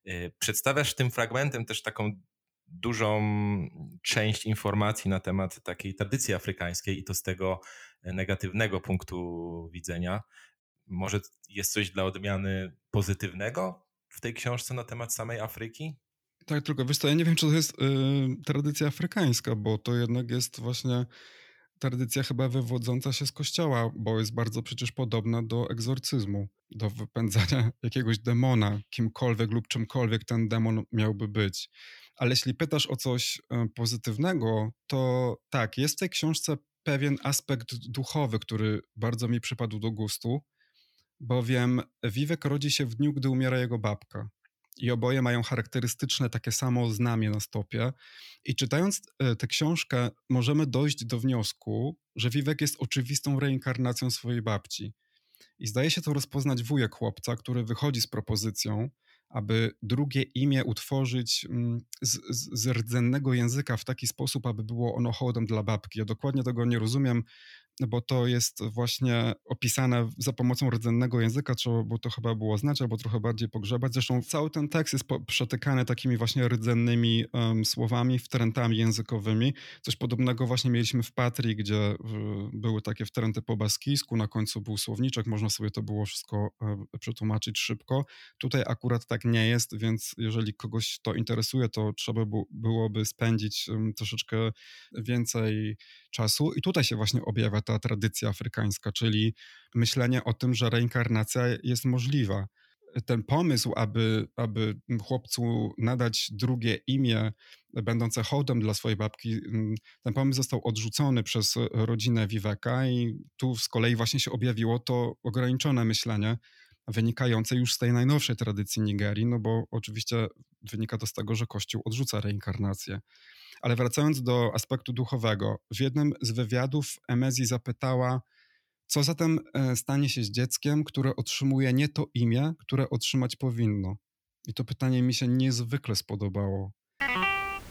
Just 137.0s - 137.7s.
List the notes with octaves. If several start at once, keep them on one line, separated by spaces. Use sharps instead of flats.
C#4
B3
F#3
G4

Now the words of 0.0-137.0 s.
Przedstawiasz tym fragmentem też taką dużą część informacji na temat takiej tradycji afrykańskiej i to z tego negatywnego punktu widzenia. Może jest coś dla odmiany pozytywnego w tej książce na temat samej Afryki? Tak, tylko wiesz ja nie wiem, czy to jest y, tradycja afrykańska, bo to jednak jest właśnie tradycja chyba wywodząca się z kościoła, bo jest bardzo przecież podobna do egzorcyzmu, do wypędzania jakiegoś demona, kimkolwiek lub czymkolwiek ten demon miałby być. Ale jeśli pytasz o coś y, pozytywnego, to tak, jest w tej książce pewien aspekt duchowy, który bardzo mi przypadł do gustu, bowiem Wiwek rodzi się w dniu, gdy umiera jego babka i oboje mają charakterystyczne takie samo znamie na stopie. I czytając e, tę książkę, możemy dojść do wniosku, że Wiwek jest oczywistą reinkarnacją swojej babci. I zdaje się to rozpoznać wujek chłopca, który wychodzi z propozycją, aby drugie imię utworzyć mm, z, z, z rdzennego języka w taki sposób, aby było ono hołdem dla babki. Ja dokładnie tego nie rozumiem, bo to jest właśnie opisane za pomocą rdzennego języka, trzeba było to chyba było znać, albo trochę bardziej pogrzebać. Zresztą cały ten tekst jest przetykany takimi właśnie rdzennymi um, słowami, wtrętami językowymi. Coś podobnego właśnie mieliśmy w Patrii, gdzie były takie wtręty po baskijsku, na końcu był słowniczek, można sobie to było wszystko um, przetłumaczyć szybko. Tutaj akurat tak nie jest, więc jeżeli kogoś to interesuje, to trzeba byłoby spędzić um, troszeczkę więcej czasu i tutaj się właśnie objawia ta tradycja afrykańska, czyli myślenie o tym, że reinkarnacja jest możliwa. Ten pomysł, aby, aby chłopcu nadać drugie imię, będące hołdem dla swojej babki, ten pomysł został odrzucony przez rodzinę Viveka i tu z kolei właśnie się objawiło to ograniczone myślenie, wynikające już z tej najnowszej tradycji Nigerii, no bo oczywiście wynika to z tego, że Kościół odrzuca reinkarnację. Ale wracając do aspektu duchowego, w jednym z wywiadów Emezji zapytała, co zatem e, stanie się z dzieckiem, które otrzymuje nie to imię, które otrzymać powinno. I to pytanie mi się niezwykle spodobało.